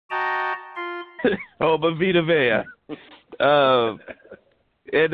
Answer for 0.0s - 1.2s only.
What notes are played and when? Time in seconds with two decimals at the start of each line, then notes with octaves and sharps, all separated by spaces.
0.11 F#4 D#5 G5 A5 A#5
0.76 F4 C6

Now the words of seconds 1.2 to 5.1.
oh, but Vita Vea. Uh, and